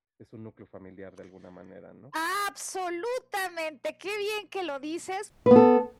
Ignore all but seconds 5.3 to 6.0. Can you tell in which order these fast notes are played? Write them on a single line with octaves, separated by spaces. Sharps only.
B4 B3 A4